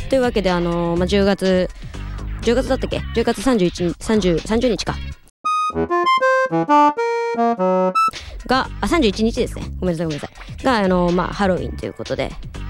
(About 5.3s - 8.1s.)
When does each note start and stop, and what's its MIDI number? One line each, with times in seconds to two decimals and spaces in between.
5.45 5.69 87
5.74 5.84 40
5.90 6.03 65
6.06 6.17 84
6.21 6.45 72
6.51 6.63 52
6.69 6.88 62
6.98 7.34 70
7.37 7.52 58
7.59 7.89 54
7.95 8.08 88